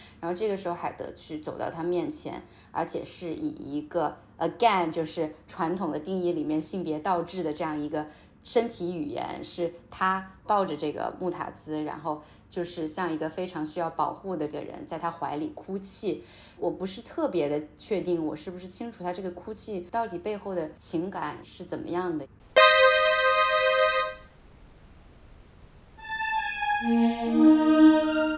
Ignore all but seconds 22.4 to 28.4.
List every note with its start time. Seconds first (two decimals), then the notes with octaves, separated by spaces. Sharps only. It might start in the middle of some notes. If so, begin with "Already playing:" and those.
22.56 C5 D#5 D#6 G6 B6
25.96 A5
26.31 G#5
26.79 A#3
27.24 D#4
28.00 F6